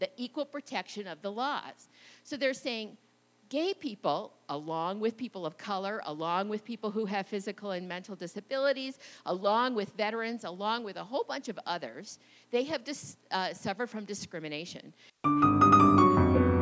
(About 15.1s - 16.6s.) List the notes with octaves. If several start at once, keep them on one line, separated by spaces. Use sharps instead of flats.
D3 D6
G#1 D#6
G3 D#6
D#6
G2 D6
F#3 C#6
F2
B3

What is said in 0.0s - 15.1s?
the equal protection of the laws. So they're saying gay people, along with people of color, along with people who have physical and mental disabilities, along with veterans, along with a whole bunch of others, they have dis- uh, suffered from discrimination.